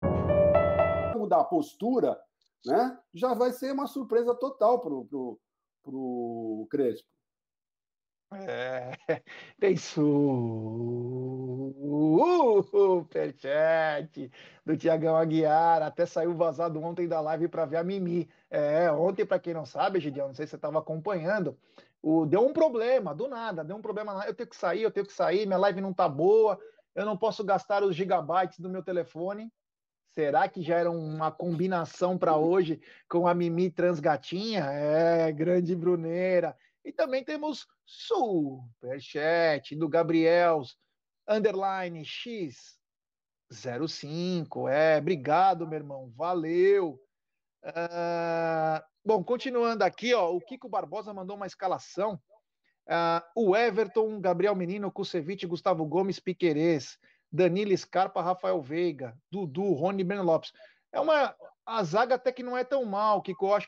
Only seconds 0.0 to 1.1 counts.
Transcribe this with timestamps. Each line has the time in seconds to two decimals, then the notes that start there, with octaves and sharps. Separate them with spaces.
0.02 F#1 E2 B2 C#5
0.29 D5
0.55 E5
0.79 E5